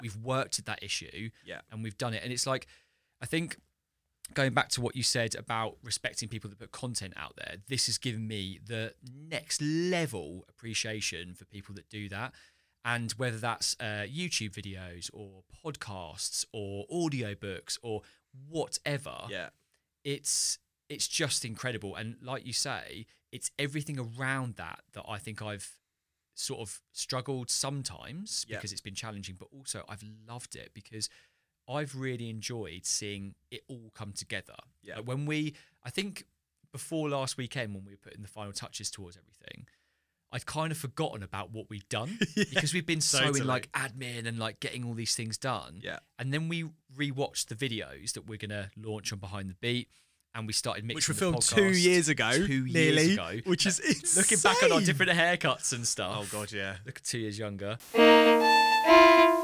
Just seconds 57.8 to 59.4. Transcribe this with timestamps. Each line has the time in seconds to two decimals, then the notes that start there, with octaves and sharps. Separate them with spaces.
57.95 A#3 D#4
58.41 A5
58.85 E4 F4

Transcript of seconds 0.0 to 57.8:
we've worked at that issue Yeah. and we've done it and it's like i think going back to what you said about respecting people that put content out there, this has given me the next level appreciation for people that do that. And whether that's uh, YouTube videos or podcasts or audiobooks or whatever, Yeah. it's it's just incredible. And like you say, it's everything around that that I think I've sort of struggled sometimes Yeah. because it's been challenging, but also I've loved it because I've really enjoyed seeing it all come together. Yeah. Like when we, I think before last weekend when we were putting the final touches towards everything, I'd kind of forgotten about what we'd done because we've been so totally. in like admin and like getting all these things done. Yeah. And then we rewatched the videos that we're going to launch on Behind the Beat and we started mixing Which were filmed podcast two years ago, Two nearly, years ago. which is insane. Looking back on our different haircuts and stuff. Oh god, yeah, Look at two years younger.